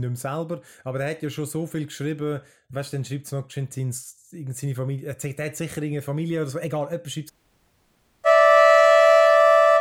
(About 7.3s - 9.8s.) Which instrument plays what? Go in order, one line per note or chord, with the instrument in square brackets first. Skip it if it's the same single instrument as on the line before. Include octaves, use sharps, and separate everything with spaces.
[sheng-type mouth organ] D5 E5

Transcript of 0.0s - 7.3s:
nicht mehr selber, aber er hat ja schon so viel geschrieben, weißt du, dann schreibt es noch seine, seine Familie, er hat sicher eine Familie oder so, egal, jemand schreibt